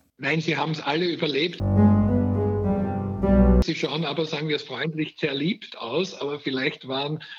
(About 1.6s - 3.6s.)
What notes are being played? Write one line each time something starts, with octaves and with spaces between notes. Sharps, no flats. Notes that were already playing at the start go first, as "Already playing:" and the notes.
Already playing: G1 G2
G#3
G1 G2 B3
G#3
G1 F2 C3 G3
B1 B2 G3